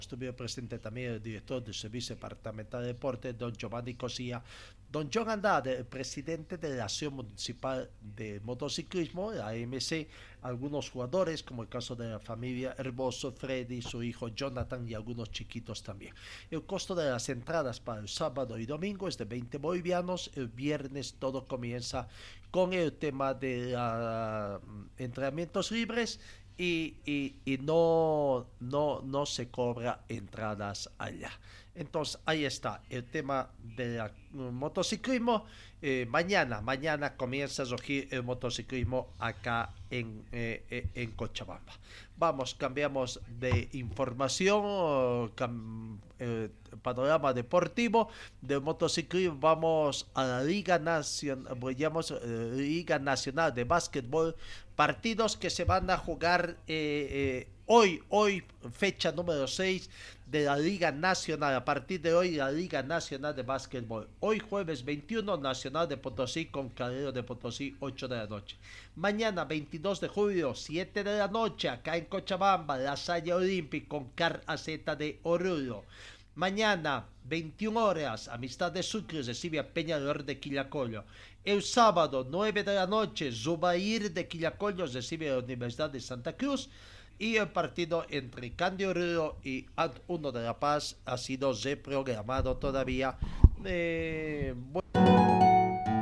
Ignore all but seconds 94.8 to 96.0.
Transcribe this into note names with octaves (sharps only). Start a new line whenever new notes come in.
A2 F#3 A3 B4
B4
G#5
G#5
F#5
A2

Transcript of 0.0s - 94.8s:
Estuvo presente también el director del Servicio Departamental de Deportes, don Giovanni Cosía, don John Andrade, el presidente de la Asociación Municipal de Motociclismo, la AMC, algunos jugadores, como el caso de la familia Herboso, Freddy, su hijo Jonathan y algunos chiquitos también. El costo de las entradas para el sábado y domingo es de 20 bolivianos. El viernes todo comienza con el tema de mm, entrenamientos libres y, y- no, no, no se cobra entradas allá. Entonces, ahí está el tema del motociclismo. Eh, mañana, mañana comienza a surgir el motociclismo acá en, eh, eh, en Cochabamba. Vamos, cambiamos de información, panorama deportivo del motociclismo. Vamos a la Liga, Nacional, Liga Nacional de Básquetbol, partidos que se van a jugar hoy, hoy, fecha número 6 de la Liga Nacional. A partir de hoy, la Liga Nacional de Básquetbol. Hoy, jueves 21, Nacional de Potosí con Calero de Potosí, 8 de la noche. Mañana, 22 de julio, 7 de la noche, acá en Cochabamba, la Salle Olímpica con Car AZ de Oruro. Mañana, 21 horas, Amistad de Sucre recibe a Peñalor de Quillacollo. El sábado, 9 de la noche, Zubair de Quillacollo recibe a la Universidad de Santa Cruz y el partido entre Candio Río y Ant 1 de La Paz ha sido reprogramado todavía. Eh,